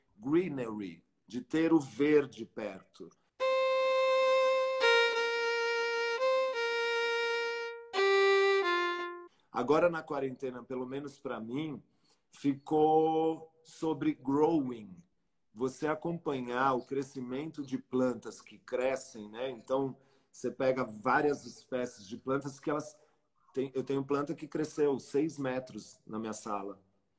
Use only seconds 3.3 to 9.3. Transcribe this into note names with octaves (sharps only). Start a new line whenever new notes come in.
C5
A#4
A#4
C5
A#4
G4
F4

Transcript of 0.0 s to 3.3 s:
greenery, de ter o verde perto.